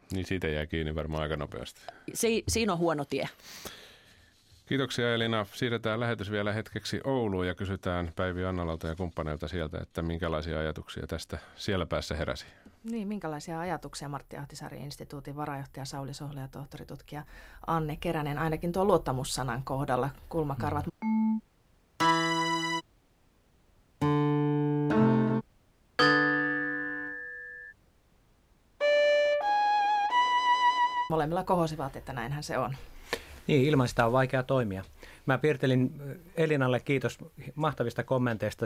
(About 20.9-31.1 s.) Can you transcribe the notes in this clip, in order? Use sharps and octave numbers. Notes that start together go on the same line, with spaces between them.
A3
E3 B5
D3
C3 A3 D#4
D3 B4 D#6 G#6 A6 G7
D5
G#5
B5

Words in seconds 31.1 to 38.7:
molemmilla kohosivat, että näinhän se on. Niin, ilman sitä on vaikea toimia. Mä piirtelin Elinalle kiitos mahtavista kommenteista.